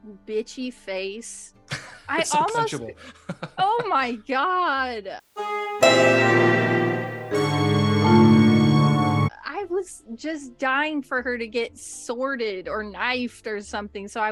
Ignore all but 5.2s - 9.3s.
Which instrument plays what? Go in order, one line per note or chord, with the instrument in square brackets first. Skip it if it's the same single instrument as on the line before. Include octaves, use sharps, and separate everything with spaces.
[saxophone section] G#4
[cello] A#2 G4 [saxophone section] E3 C4 [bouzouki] E5
[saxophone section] B2 D#3 F3
[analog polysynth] G#2 D3 C#6 [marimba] G#4
[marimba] A#2 A3 F4